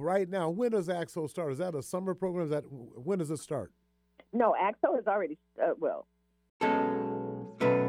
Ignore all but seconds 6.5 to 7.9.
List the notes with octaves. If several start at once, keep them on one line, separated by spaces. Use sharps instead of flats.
B1 B2 G#3 C#4 A4
B2 F#3 A3 C#4 B4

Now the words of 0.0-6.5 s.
right now, when does ACT-SO start? Is that a summer program? Is that when does it start? No, ACT-SO has already. Uh, well,